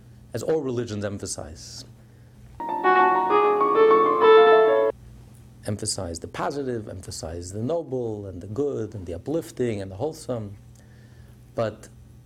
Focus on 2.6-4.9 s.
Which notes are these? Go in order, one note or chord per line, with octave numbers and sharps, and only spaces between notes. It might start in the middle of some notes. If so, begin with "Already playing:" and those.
Already playing: A#5
A5
F#4 G#5
A5
A#5
G#4 D6
D6
C#6
A4 D6
C#6
C6
A4 B5
F5
E5
C#5